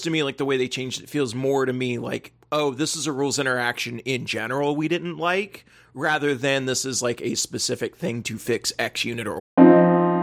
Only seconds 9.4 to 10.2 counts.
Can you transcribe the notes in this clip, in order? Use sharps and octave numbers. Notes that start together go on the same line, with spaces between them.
F3 C4 D#4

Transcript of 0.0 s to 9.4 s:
to me like the way they changed it feels more to me like, oh, this is a rules interaction in general we didn't like, rather than this is like a specific thing to fix X unit or